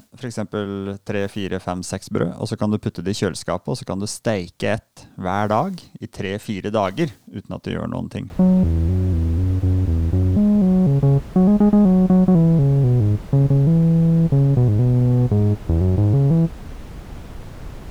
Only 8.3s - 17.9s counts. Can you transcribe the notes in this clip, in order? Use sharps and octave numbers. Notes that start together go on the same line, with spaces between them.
F#3
E2
F#2
E2
F#2
F#2
E2
F#2
G#3
F#3
C#3
C#3
F#3
G#3
G#3
G#3
F#3
F#3
F#3
E3
C#3
B2
G#2
C#3
C#3
E3
C#3
B2
G#2
B2
G#2
E2
F#2
G#2
C#3
E3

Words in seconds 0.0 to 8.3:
f.eks. tre, fire, fem, seks brød, og så kan du putte det i kjøleskapet, og så kan du steike ett hver dag i tre-fire dager uten at du gjør noen ting.